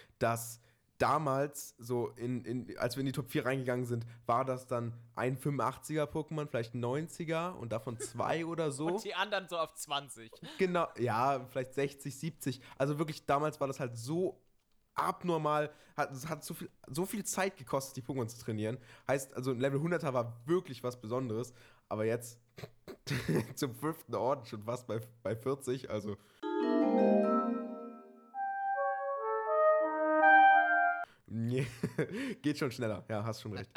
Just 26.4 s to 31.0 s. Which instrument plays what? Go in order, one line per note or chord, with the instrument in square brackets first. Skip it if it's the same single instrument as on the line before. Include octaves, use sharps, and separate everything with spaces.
[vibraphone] D#4 F4 G#4 A5
B3 D4 E4 A#4 E5
G#3 A#3 A#4 C5 G5
G4 D#5 F5
A#3 C4 A#4 E6
[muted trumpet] G5
C#5
A4
D#5
D#4
G5
F5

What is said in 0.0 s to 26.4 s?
dass damals, so in, in, als wir in die Top 4 reingegangen sind, war das dann ein 85er Pokémon, vielleicht ein 90er und davon zwei oder so. Und die anderen so auf 20. Genau, ja, vielleicht 60, 70. Also wirklich, damals war das halt so abnormal, hat, es hat so viel, so viel Zeit gekostet, die Pokémon zu trainieren. Heißt, also ein Level 100er war wirklich was Besonderes, aber jetzt zum fünften Orden schon fast bei, bei 40, also